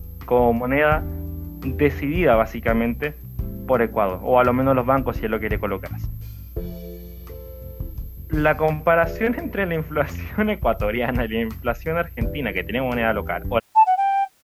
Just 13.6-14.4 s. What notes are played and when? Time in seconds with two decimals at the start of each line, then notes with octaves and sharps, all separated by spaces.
13.75 A5
13.86 F#5
13.97 G5